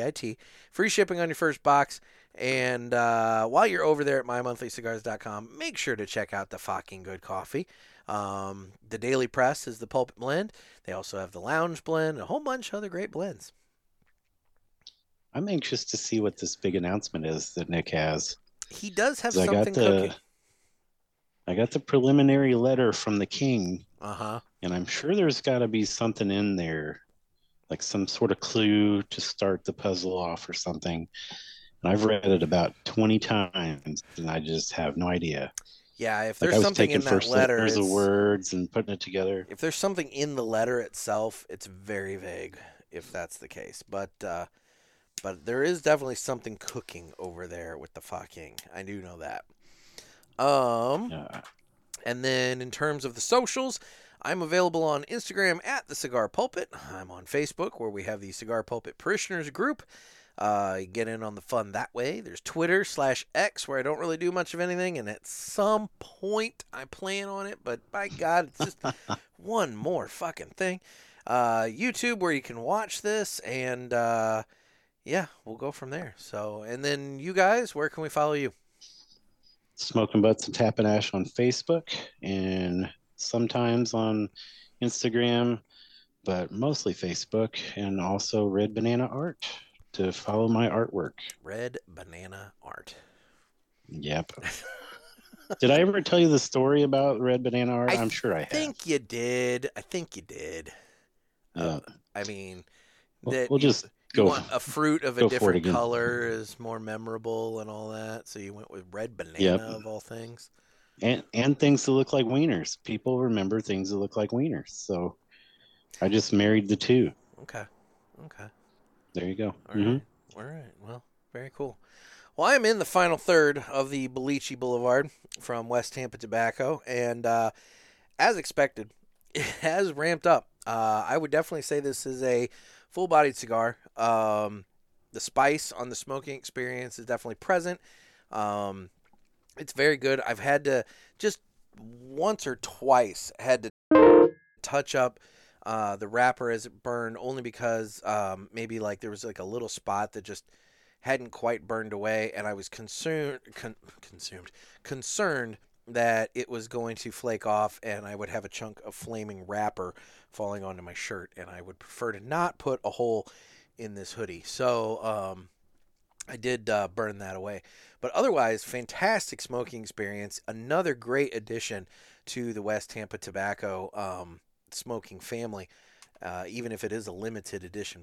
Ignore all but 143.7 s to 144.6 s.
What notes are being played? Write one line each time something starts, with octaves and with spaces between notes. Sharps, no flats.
D#4 F4 A4 A#4 C5